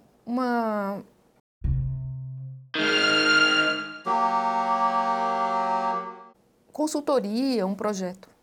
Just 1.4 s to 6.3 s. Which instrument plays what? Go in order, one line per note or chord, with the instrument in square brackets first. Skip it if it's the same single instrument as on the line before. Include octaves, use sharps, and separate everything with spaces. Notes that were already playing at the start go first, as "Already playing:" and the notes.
[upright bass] C3
[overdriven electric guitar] D#3 G#3 [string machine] F6
[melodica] F#3 A#3 G4